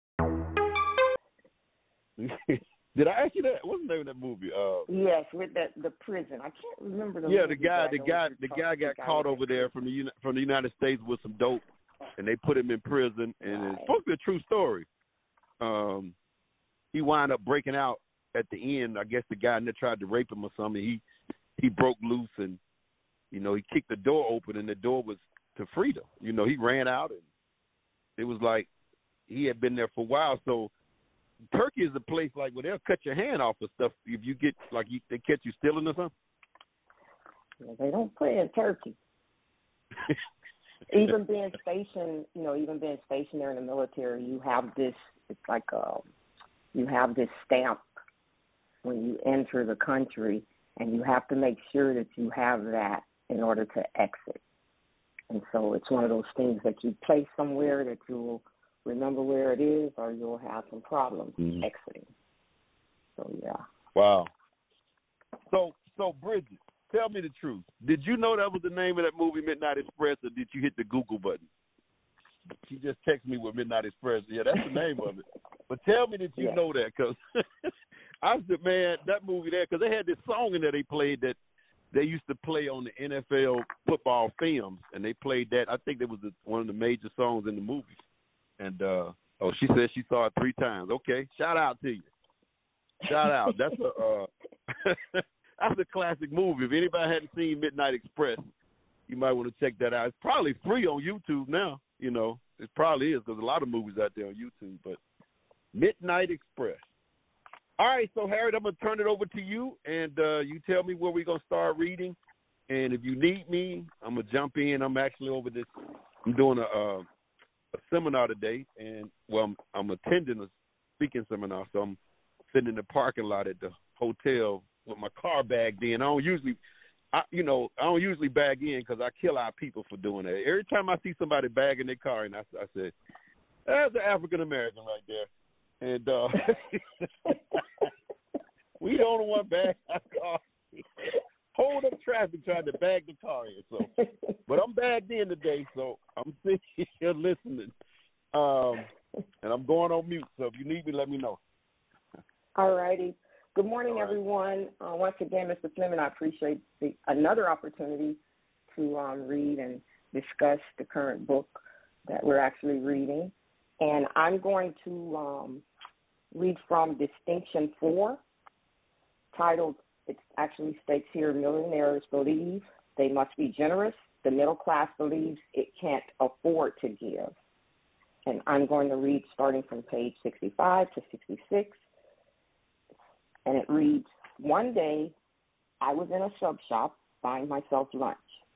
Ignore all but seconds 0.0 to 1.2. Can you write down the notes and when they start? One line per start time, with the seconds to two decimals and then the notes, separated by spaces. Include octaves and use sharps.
0.19 E2
0.57 G#4
0.75 D6
0.98 C5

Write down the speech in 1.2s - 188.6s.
did I ask you that? What's the name of that movie? Uh, yes, with the the prison. I can't remember the. Yeah, movie, the guy, the guy, the guy got caught over there from the from the United States with some dope, and they put him in prison. And right. it's supposed to be a true story. Um, he wound up breaking out at the end. I guess the guy that tried to rape him or something. He he broke loose and you know, he kicked the door open and the door was to freedom. You know, he ran out and it was like he had been there for a while. So Turkey is a place like where they'll cut your hand off of stuff if you get like you, they catch you stealing or something. They don't play in Turkey. even being stationed, you know, even being stationed there in the military, you have this. It's like a, um, you have this stamp when you enter the country, and you have to make sure that you have that in order to exit. And so it's one of those things that you place somewhere that you'll remember where it is, or you'll have some problems mm-hmm. exiting. So yeah. Wow. So so Bridget, tell me the truth. Did you know that was the name of that movie, Midnight Express, or did you hit the Google button? She just texted me with Midnight Express. Yeah, that's the name of it. But tell me that you yeah. know that, because I said, man, that movie there, because they had this song in there they played that they used to play on the NFL football films, and they played that. I think that was the, one of the major songs in the movie. And uh oh, she said she saw it three times. Okay, shout out to you. Shout out. That's a uh, that's a classic movie. If anybody hadn't seen Midnight Express, you might want to check that out. It's probably free on YouTube now. You know, it probably is because a lot of movies out there on YouTube. But Midnight Express. All right, so Harriet, I'm gonna turn it over to you, and uh, you tell me where we're gonna start reading. And if you need me, I'm gonna jump in. I'm actually over this. I'm doing a uh, a seminar today, and well, I'm, I'm attending a speaking seminar, so I'm sitting in the parking lot at the hotel with my car bagged in. I don't usually, I you know, I don't usually bag in because I kill our people for doing that. Every time I see somebody bagging their car, and I, I said, "That's an African American right there," and uh we only one bag our car. Hold up traffic trying to bag the car in. So, but I'm bagged in today, so I'm sitting here listening, um, and I'm going on mute. So if you need me, let me know. All righty. Good morning, everyone. Uh, once again, Mr. Fleming, I appreciate the, another opportunity to um, read and discuss the current book that we're actually reading. And I'm going to um, read from Distinction 4, titled it actually states here millionaires believe they must be generous. The middle class believes it can't afford to give. And I'm going to read starting from page 65 to 66. And it reads, One day I was in a sub shop buying myself lunch.